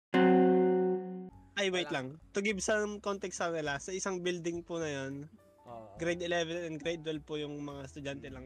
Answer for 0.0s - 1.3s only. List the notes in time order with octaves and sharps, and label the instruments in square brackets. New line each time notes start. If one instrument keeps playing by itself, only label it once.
[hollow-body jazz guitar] F#3 C4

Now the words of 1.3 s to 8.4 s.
Ay, wait Wala. lang. To give some context sa nila, sa isang building po na yun, Oo. grade 11 and grade 12 po yung mga estudyante lang.